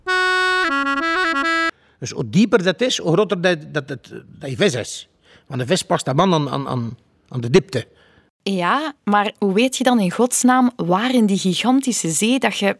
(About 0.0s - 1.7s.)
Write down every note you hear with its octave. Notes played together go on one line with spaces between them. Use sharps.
F#4
E4
C#4
C#4
C#4
E4
F#4
E4
C#4
E4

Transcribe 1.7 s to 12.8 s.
Dus hoe dieper dat is, hoe groter dat, dat, dat, dat die vis is. Want de vis past aan man aan, aan, aan, aan de diepte. Ja, maar hoe weet je dan in godsnaam waar in die gigantische zee dat je